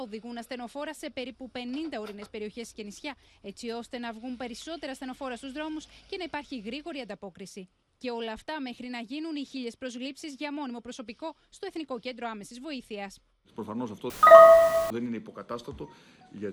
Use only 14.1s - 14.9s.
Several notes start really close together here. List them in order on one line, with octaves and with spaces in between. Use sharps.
D#6 F5 E5 C#6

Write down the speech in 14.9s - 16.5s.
δεν είναι υποκατάστατο για